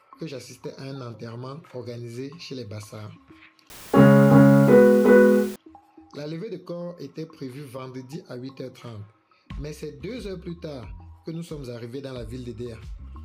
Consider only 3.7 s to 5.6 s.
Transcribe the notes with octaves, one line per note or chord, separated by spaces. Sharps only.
C#3 G#3 C#4
C#3 G#3 C#4
G#3 B3 F#4 B4
G#3 B3 F#4 B4